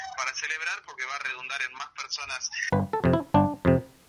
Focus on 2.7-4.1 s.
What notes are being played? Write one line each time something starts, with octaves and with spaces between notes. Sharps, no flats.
G1 B4
A4
F2 C3
E4
G1 D4
F2 C3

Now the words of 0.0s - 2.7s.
para celebrar porque va a redundar en más personas